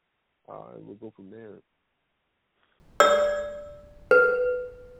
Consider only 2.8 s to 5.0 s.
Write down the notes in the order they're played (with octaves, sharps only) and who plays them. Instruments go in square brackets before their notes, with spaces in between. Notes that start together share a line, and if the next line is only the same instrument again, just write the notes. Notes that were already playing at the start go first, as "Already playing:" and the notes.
[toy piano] D5 E6
B4